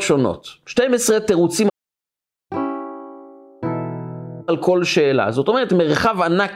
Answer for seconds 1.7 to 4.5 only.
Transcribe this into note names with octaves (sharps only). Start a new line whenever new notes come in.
C#4 E4 G4
B2 E3 D#4 E4 A4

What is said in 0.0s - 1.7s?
שונות. 12 תירוצים